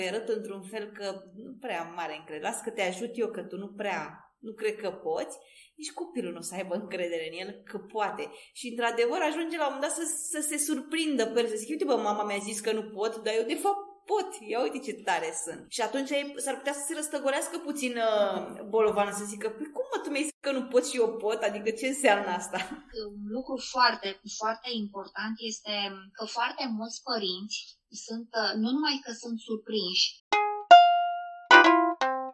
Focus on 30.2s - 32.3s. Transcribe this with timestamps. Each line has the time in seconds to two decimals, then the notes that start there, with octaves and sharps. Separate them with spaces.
30.32 G#4
30.71 F5
31.51 D#4 F4 G4 B4
31.64 E4 F4
32.01 C4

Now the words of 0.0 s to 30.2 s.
îi arăt într-un fel că nu prea am mare încredere, las că te ajut eu, că tu nu prea nu cred că poți, nici copilul nu o să aibă încredere în el că poate. Și într-adevăr ajunge la un moment dat să, să se surprindă pe el, să zic, uite bă, mama mi-a zis că nu pot, dar eu de fapt pot, ia uite ce tare sunt. Și atunci s-ar putea să se răstăgorească puțin uh, bolovană, să zică, păi cum mă, tu mi-ai zis că nu pot și eu pot? Adică ce înseamnă asta? Un lucru foarte, foarte important este că foarte mulți părinți sunt, uh, nu numai că sunt surprinși